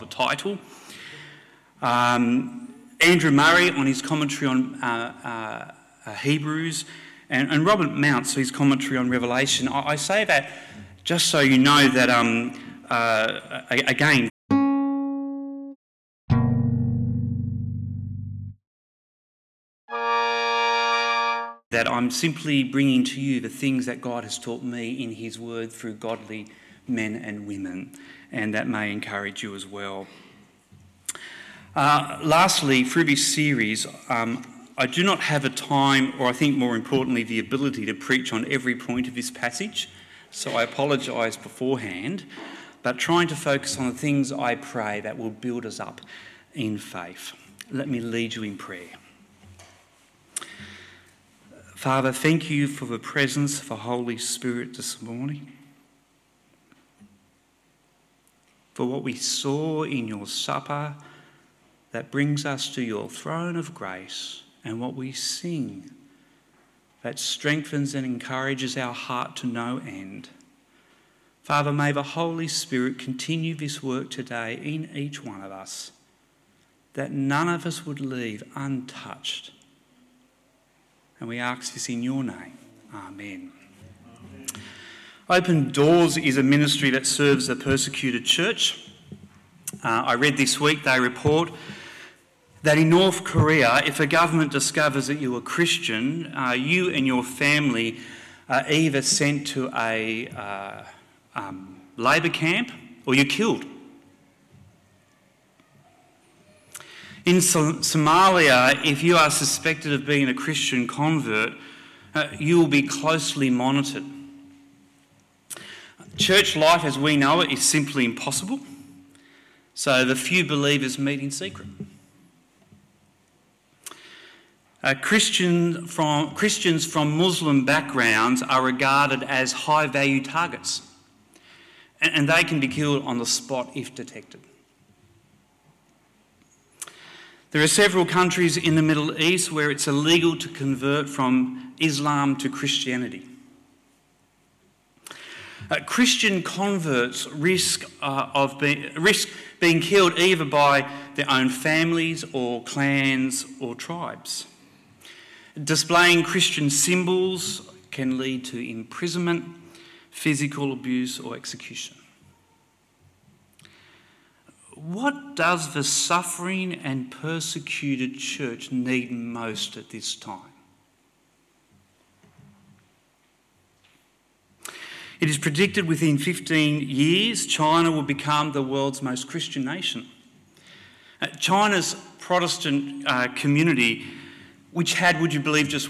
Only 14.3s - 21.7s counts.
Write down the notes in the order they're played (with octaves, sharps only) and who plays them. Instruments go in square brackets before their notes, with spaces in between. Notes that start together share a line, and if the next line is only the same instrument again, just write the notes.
[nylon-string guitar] C#4
[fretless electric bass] G1 B2 A#3
[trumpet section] A#3 A#4 D5 G#5 A#5 D6